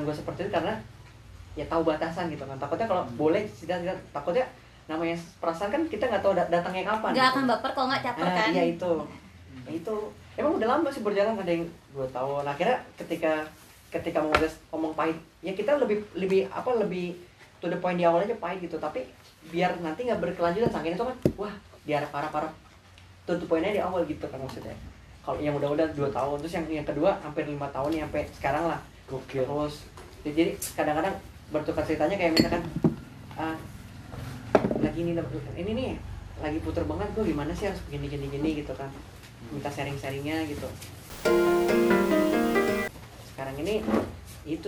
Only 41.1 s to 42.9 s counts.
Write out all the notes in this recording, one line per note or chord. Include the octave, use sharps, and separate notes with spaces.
F3 G#3 A#4
F4
F3 G#3 A#3
G3
D#4
A#3
G3 G4
G#3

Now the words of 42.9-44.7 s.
Sekarang ini itu